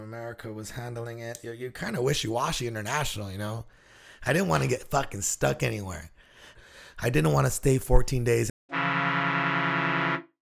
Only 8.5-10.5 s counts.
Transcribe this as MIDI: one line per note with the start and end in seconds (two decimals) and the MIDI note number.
8.71 10.14 49
8.71 10.14 52
8.71 10.14 53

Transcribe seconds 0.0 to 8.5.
America was handling it. You, you kind of wishy washy international, you know. I didn't want to get fucking stuck anywhere. I didn't want to stay 14 days